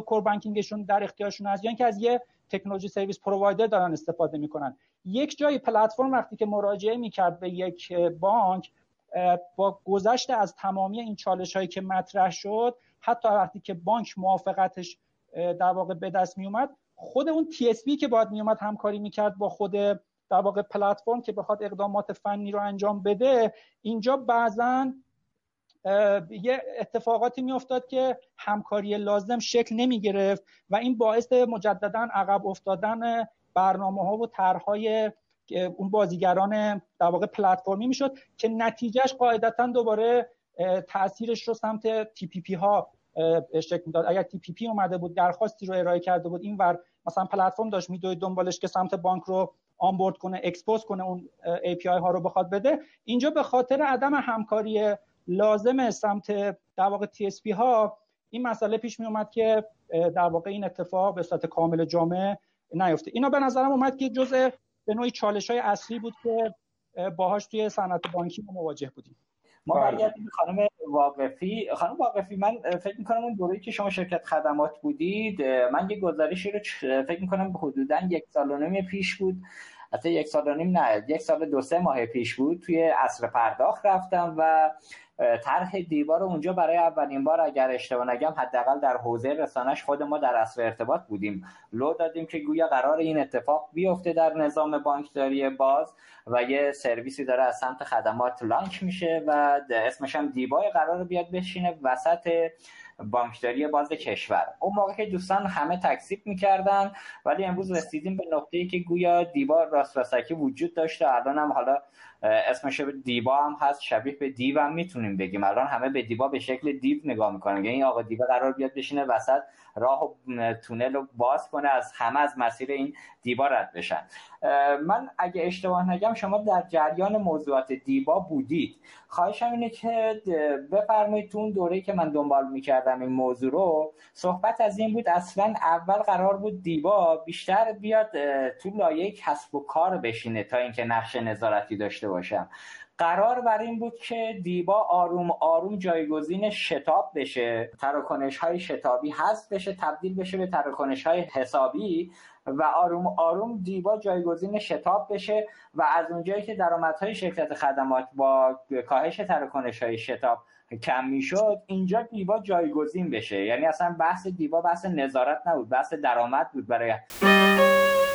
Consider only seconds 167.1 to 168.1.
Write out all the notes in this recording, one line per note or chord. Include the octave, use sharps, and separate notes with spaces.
G3 D#5
C#5